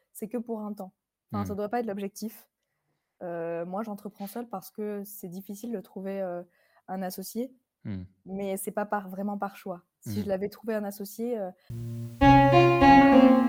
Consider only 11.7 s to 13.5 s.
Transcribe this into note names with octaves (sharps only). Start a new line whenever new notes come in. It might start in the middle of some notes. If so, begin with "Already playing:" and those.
Already playing: A#2
C3 C#4
F4
C#3 C#4
C4
C#4
A#3 C4